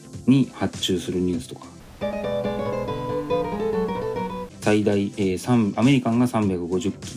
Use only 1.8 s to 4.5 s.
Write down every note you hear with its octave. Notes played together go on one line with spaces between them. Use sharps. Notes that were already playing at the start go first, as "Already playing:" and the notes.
G#3 D5
D#5
B2 D5
G#3 D5
C#5
B2
C5
D3 B4
D3
F3 B4
A#4
G#3
A4
F#3 A4
A#4
B2
A4
F#3 A#4
B4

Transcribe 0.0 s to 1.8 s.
に発注するニュースとか。